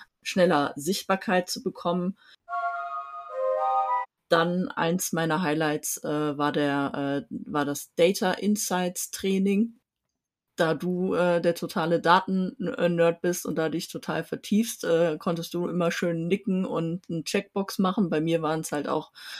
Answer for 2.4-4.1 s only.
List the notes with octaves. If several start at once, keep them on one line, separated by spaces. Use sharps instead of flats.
F5 C#6 F6
D#6
C5 D#5
G5 A#5 D#6
B5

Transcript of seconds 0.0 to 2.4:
schneller Sichtbarkeit zu bekommen.